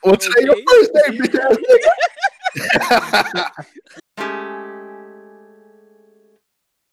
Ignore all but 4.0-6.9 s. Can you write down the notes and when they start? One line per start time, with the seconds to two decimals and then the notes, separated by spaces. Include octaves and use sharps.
4.17 G#3 A3 C#4 G4 G#4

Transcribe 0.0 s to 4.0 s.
Well, Okay. first name, bitch ass nigga.